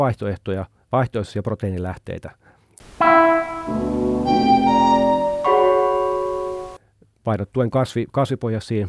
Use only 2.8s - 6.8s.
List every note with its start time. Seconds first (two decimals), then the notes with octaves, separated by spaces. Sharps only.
3.00 E4
3.67 D2 B2
4.25 F1 G5
4.66 D5 A#5
5.44 F#4 G#4 C#5 F#5 B5 C#6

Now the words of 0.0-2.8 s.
vaihtoehtoja, vaihtoehtoisia proteiinilähteitä